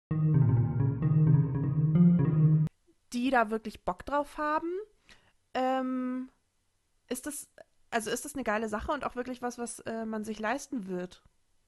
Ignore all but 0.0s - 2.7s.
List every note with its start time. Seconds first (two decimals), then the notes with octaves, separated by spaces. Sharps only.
0.11 D#3
0.34 C3
0.42 A#2
0.49 C3
0.57 A#2
0.80 C#3
1.02 D#3
1.27 C3
1.34 C#3
1.55 C#3
1.64 D#3
1.95 F3
2.19 C#3
2.25 D#3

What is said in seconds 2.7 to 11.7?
die da wirklich Bock drauf haben, ähm, ist das, also ist das eine geile Sache und auch wirklich was, was äh, man sich leisten wird,